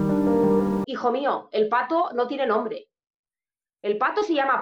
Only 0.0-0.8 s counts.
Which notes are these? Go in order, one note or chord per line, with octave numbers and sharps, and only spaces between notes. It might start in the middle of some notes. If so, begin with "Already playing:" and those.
Already playing: D#3 G3
D4
A#3
G3
A#3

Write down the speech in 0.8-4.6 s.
hijo mío, el pato no tiene nombre. El pato se llama